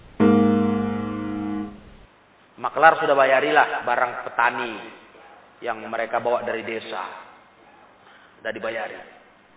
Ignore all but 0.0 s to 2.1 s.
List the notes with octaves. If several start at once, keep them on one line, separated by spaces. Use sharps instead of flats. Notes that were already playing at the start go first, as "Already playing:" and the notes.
G#2 A#3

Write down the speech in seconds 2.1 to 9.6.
Maklar sudah bayarilah barang petani yang mereka bawa dari desa. Sudah dibayari.